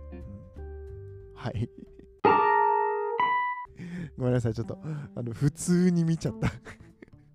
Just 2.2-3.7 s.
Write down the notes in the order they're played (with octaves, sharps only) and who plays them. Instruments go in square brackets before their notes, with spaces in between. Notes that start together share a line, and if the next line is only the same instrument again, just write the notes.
[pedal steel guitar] G#4 A#4 A5 A#5 D6
B5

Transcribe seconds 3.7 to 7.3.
ごめんなさい、ちょっと、あの、普通に見ちゃった。